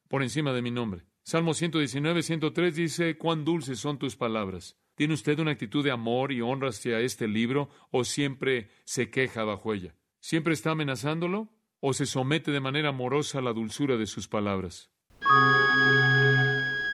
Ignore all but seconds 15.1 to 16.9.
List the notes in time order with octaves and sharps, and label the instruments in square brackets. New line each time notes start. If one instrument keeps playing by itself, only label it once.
[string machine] C3 G#4 F#5 [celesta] C#6 D#6 [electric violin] G#6